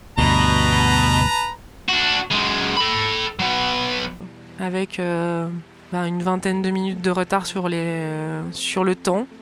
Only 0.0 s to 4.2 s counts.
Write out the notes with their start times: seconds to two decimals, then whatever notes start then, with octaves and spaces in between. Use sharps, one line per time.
0.18 D2 G2 B2 B4 A5 A#5
1.89 D4 F#4
2.31 F#2 G#3
2.77 A4 B5
3.40 F#3 B3